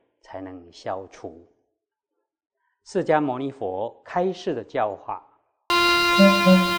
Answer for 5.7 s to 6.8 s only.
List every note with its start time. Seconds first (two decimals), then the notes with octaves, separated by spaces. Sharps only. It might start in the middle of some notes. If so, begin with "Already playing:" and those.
Already playing: F4
6.19 G3
6.46 F#3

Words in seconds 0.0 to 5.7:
才能消除。释迦牟尼佛开示的教化，